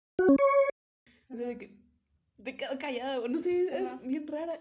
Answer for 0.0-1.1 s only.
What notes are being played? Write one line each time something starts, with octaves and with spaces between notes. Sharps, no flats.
F#4
C#4
C#5